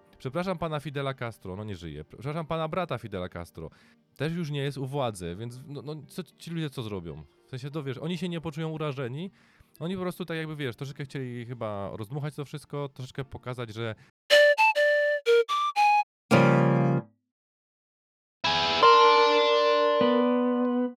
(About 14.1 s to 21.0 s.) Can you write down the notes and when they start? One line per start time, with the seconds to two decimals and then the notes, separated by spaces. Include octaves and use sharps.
14.31 D5
14.58 A5
14.75 D5
15.26 A#4
15.49 D6
15.76 G#5
16.31 C#3 F3 G3 A#3
18.44 E4 G#4
18.83 A#4 D5 A5 C6
20.01 B3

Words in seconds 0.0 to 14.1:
przepraszam pana Fidela Castro, no nie żyje, przepraszam pana brata Fidela Castro, też już nie jest u władzy, więc no, no co, ci ludzie co zrobią? W sensie, to wiesz, oni się nie poczują urażeni, oni po prostu tak jakby, wiesz, troszeczkę chcieli chyba rozdmuchać to wszystko, troszeczkę pokazać, że